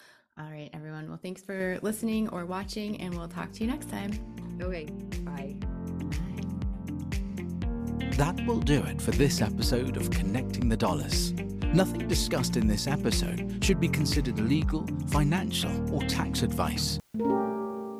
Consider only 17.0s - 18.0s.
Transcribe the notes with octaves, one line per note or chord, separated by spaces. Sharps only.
A3
A#4
C#4
G4